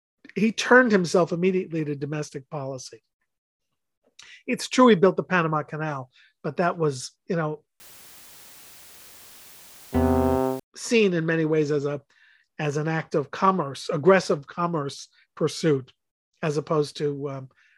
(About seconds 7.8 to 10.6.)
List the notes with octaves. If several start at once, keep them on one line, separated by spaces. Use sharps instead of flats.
E2 C3 B3